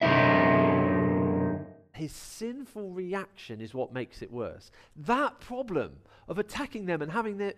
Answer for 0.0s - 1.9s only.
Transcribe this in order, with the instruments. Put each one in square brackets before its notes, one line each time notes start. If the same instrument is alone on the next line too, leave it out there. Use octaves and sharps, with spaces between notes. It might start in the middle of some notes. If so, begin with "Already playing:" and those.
[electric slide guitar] F#2 D3 D#3 D#4 E5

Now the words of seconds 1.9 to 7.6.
his sinful reaction is what makes it worse. That problem of attacking them and having it